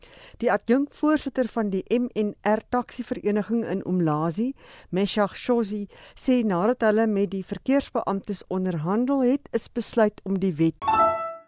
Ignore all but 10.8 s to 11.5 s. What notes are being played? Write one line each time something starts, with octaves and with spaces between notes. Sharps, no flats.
C#6
A5
E6
E5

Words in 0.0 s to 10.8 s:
Die adjunkvoorsitter van die MNR Taxi Vereniging in Umlazi, Meshach Shozi, sê nadat hulle met die verkeersbeamptes onderhandel het, is besluit om die wet